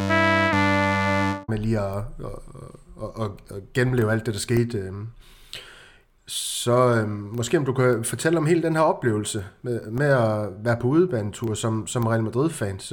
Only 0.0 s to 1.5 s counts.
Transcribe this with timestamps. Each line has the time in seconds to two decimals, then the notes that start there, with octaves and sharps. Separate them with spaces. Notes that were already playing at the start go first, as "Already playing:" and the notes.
Already playing: G2
0.09 E4
0.52 G2 D4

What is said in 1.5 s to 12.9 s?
med lige at, at, at, at, at gennemleve alt det, der skete. Øh. Så øhm, måske om du kan fortælle om hele den her oplevelse med, med at være på udebanetur som, som Real Madrid-fans.